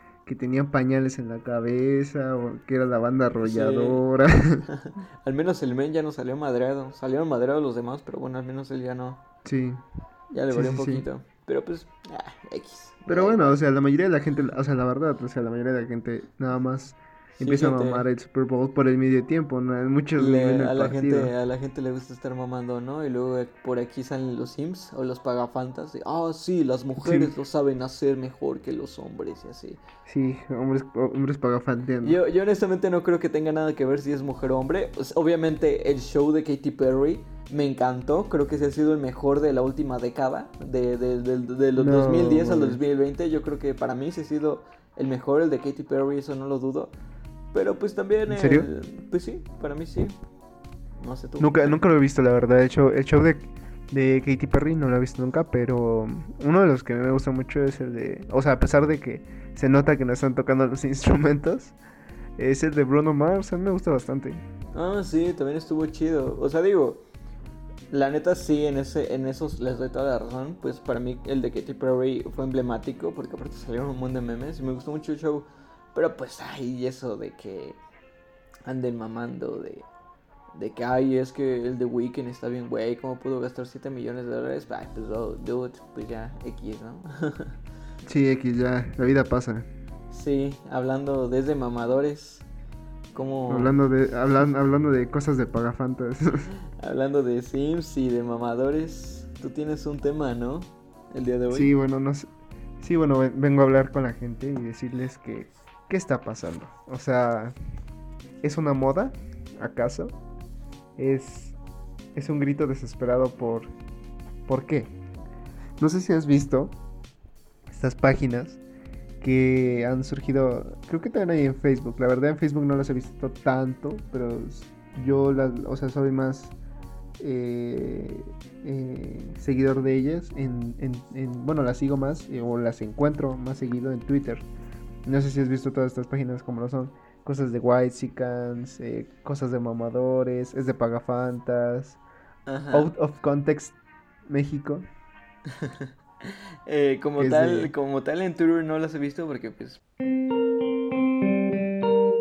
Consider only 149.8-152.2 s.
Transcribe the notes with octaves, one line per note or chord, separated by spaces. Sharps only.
C4
A#4
C4
C4
G3
G3
A#4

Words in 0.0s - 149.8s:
que tenían pañales en la cabeza, o que era la banda arrolladora. al menos el men ya no salió madreado. Salieron madreados los demás, pero bueno, al menos él ya no. Sí. Ya le valió un poquito. Pero pues, ah, X. Pero bueno, o sea, la mayoría de la gente, o sea, la verdad, o sea, la mayoría de la gente nada más empieza a mamar el Super Bowl por el medio tiempo, ¿no? Muchos Le- a la partido. gente a la gente le gusta estar mamando, ¿no? Y luego eh, por aquí salen los Sims o los pagafantas. Ah, sí, las mujeres Sí. lo saben hacer mejor que los hombres y así. Sí, hombres, hombres pagafanteando. Yo, yo honestamente no creo que tenga nada que ver si es mujer o hombre. Pues, obviamente el show de Katy Perry me encantó. Creo que sí ha sido el mejor de la última década. De, de, de- de los No, 2010 al güey. 2020. Yo creo que para mí sí ha sido el mejor, el de Katy Perry, eso no lo dudo. Pero pues también... ¿En serio? el- pues sí, para mí sí. No sé tú. Nunca, nunca lo he visto, la verdad. El show, el show de, de Katy Perry no lo he visto nunca, pero uno de los que me gusta mucho es el de. O sea, a pesar de que se nota que no están tocando los instrumentos, es el de Bruno Mars. A mí me gusta bastante. Ah, sí, también estuvo chido. O sea, digo, la neta sí, en ese, en esos les doy toda la razón. Pues para mí el de Katy Perry fue emblemático porque aparte salieron un montón de memes y me gustó mucho el show. Pero pues ay, eso de que anden mamando de de que ay, es que el de Weekend está bien, güey, ¿cómo pudo gastar 7 millones de dólares? Ay, pues oh, dude, pues ya X, ¿no? Sí, X, ya, la vida pasa. sí, hablando desde mamadores, como Hablando de, hablan, hablando de cosas de pagafantas. Hablando de Sims y de mamadores, tú tienes un tema, ¿no? El día de hoy. sí, bueno, no sé. Sí, bueno, ven- vengo a hablar con la gente y decirles que. ¿Qué está pasando? O sea, ¿es una moda? ¿Acaso? ¿Es, es un grito desesperado por. ¿Por qué? No sé si has visto estas páginas que han surgido. Creo que también hay en Facebook. La verdad, en Facebook no las he visto tanto, pero yo las. O sea, soy más. eh, eh, seguidor de ellas en, en- en- bueno las sigo más eh, o las encuentro más seguido en Twitter no sé si has visto todas estas páginas como lo son cosas de white eh, cosas de mamadores es de pagafantas Ajá. out of context México Eh, como es tal, de- como tal en Twitter no las he visto porque pues